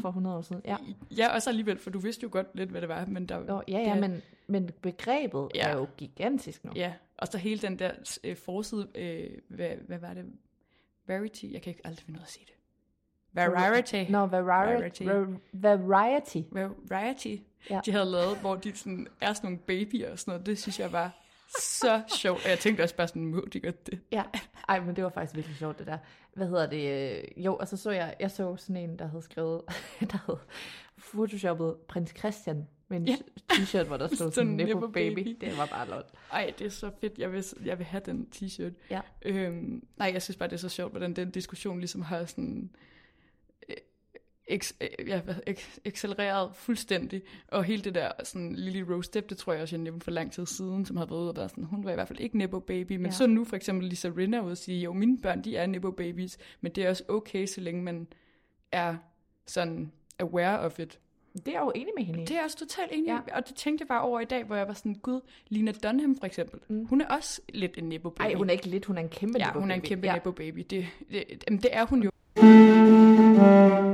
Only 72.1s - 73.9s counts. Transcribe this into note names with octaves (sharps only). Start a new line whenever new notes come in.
A3
A3
G3